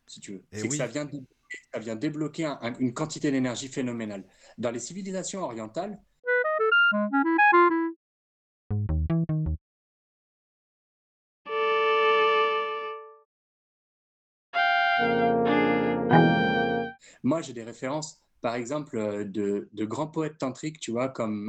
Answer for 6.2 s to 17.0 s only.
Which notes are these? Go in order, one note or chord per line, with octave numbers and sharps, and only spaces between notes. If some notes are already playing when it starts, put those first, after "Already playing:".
B4
D#5
A4
F6
G#3
C#4
E4
G#5
F4
E4
G#2
D#2
E3
D#3
D#2
A4 D5
F5 G5
F2 C#3 A#3
D4 G#4
B2 E3 G#3 G5